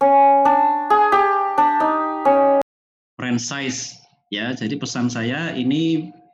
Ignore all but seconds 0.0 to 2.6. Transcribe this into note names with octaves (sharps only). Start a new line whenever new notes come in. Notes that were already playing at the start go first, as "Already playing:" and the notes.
C#4
D4
G#4
G4
D4
D#4
C#4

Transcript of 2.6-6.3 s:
franchise, ya. Jadi pesan saya ini